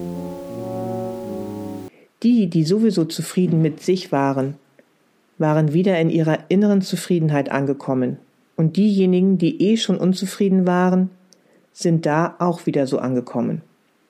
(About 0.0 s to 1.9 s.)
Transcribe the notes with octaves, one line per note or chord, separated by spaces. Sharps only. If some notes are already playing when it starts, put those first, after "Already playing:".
Already playing: F2 F3
C#4
A#2 F#3
C#4
G#2 F#3